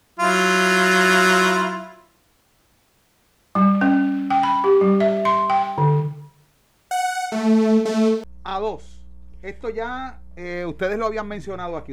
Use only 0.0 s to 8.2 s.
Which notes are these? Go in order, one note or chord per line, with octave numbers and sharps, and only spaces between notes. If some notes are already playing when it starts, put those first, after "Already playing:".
F#3 E4 F4
G3
C#4
G5
B5
G4
G3
E5
C6
G5
D3
F#5
A3
A3